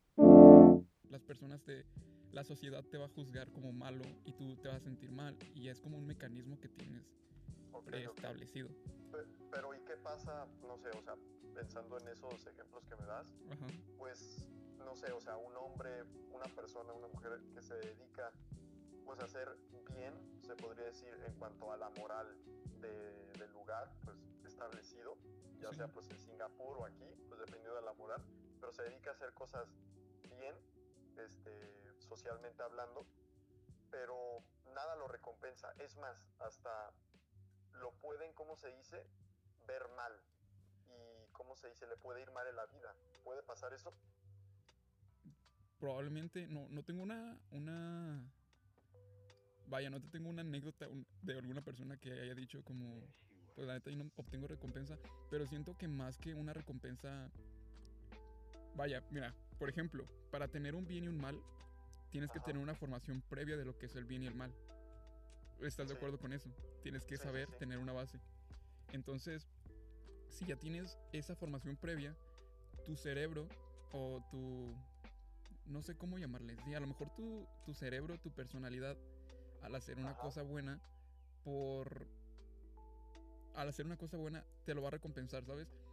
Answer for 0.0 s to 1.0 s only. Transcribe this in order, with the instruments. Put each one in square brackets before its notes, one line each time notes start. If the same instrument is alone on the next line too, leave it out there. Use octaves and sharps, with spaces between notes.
[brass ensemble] F2 D3 A3 D4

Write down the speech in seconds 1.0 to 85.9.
Las personas te, la sociedad te va a juzgar como malo y tú te vas a sentir mal, y es como un mecanismo que tienes establecido. Pero, ¿y qué pasa, no sé, o sea, pensando en esos ejemplos que me das, pues no sé, o sea, un hombre, una persona, una mujer que se dedica pues a hacer bien, se podría decir, en cuanto a la moral del lugar pues establecido, ya sea pues en Singapur o aquí, pues dependiendo de la moral, pero se dedica a hacer cosas bien, este, socialmente hablando, pero nada lo recompensa. Es más, hasta lo pueden, ¿cómo se dice? Ver mal. Y, ¿cómo se dice? Le puede ir mal en la vida. ¿Puede pasar eso? probablemente no, no tengo una, una... Vaya, no te tengo una anécdota de alguna persona que haya dicho como, pues la neta yo no obtengo recompensa, pero siento que más que una recompensa... Vaya, mira, por ejemplo, para tener un bien y un mal, tienes que tener una formación previa de lo que es el bien y el mal. ¿Estás de acuerdo con eso? Tienes que saber tener una base. Entonces, si ya tienes esa formación previa, tu cerebro o tu no sé cómo llamarles. Sí, a lo mejor tu, tu cerebro, tu personalidad, al hacer una cosa buena, por... Al hacer una cosa buena, te lo va a recompensar, ¿sabes?